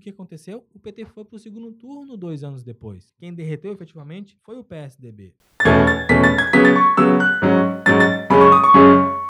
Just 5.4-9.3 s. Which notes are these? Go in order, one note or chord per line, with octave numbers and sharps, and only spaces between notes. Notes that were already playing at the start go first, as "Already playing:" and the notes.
A6
E2 B2 A3 C#4 G#6
A6
E2 B2 A3 C#4 B6
A6
G#6
C#3 F#3 B3 B6
A6
C#6
C#3 F#3 B3 E6
F#6
G#2 F#3 C#4
G#2 F#3 C#4 A6
A6
F#2 C#3 G#3 C#4 B5
C#6
D#6
C#6
F#2 C#3 G#3 C#4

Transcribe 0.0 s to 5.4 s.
o que aconteceu? O PT foi para o segundo turno dois anos depois. Quem derreteu efetivamente foi o PSDB.